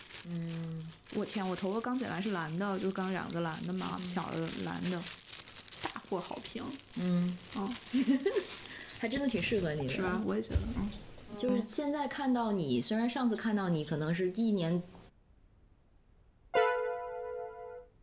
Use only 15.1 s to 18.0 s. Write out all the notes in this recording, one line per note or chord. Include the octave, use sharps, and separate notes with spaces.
A4 B4 F5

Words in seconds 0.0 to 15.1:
嗯，我天，我头发刚剪完是蓝的，就刚染了个蓝的嘛，漂的蓝的，大获好评。嗯，哦，还真的挺适合你的，是吧？？我也觉得，嗯，就是现在看到你，虽然上次看到你可能是一年